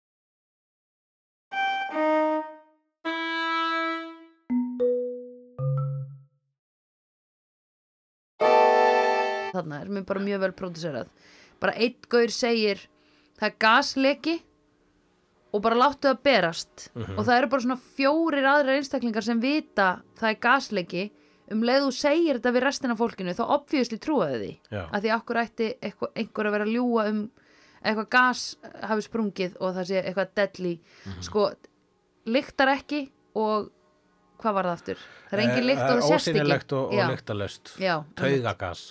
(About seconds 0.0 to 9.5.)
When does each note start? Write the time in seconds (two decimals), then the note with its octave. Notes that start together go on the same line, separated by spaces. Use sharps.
1.53 G5
1.91 D#4
3.06 E4
4.50 B3
4.80 B4
5.59 C#3
5.77 E6
8.41 A3 B3 G4 A4 D#5 E5 A5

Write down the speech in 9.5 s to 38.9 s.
þarna er mér bara mjög vel próduserað bara eitt gaur segir það er gasleki og bara láttu það berast. Og það eru bara svona fjórir aðrir einstaklingar sem vita það er gasleki um leið þú segir þetta við restina fólkinu þá obviously trúaði því. Já. að því akkur ætti einhver að vera að ljúga um eitthvað gas hafi sprungið og það sé eitthvað deadly? Sko, lyktar ekki og hvað var það aftur? það er engin lykt og það ekki Eh, ósýnilegt og, og Já. lyktalöst Já, taugagas.